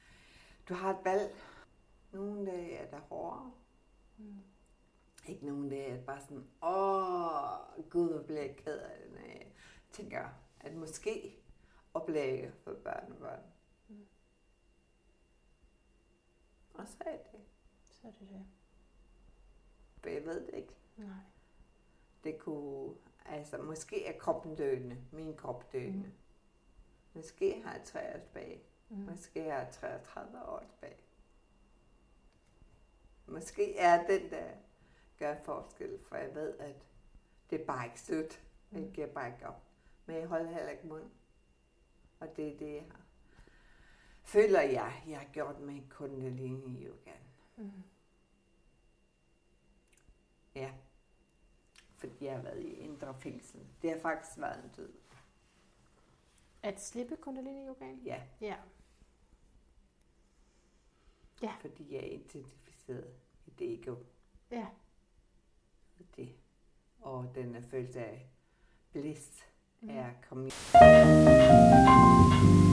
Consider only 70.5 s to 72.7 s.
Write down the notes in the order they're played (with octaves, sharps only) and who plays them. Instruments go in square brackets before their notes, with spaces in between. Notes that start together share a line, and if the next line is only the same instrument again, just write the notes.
[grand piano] F5
D#2 D#5
D#3 D#5
C2 D#5
A#2 F3 F5
C2 G5
C6
A#2 F3
C6
G1
G2 F3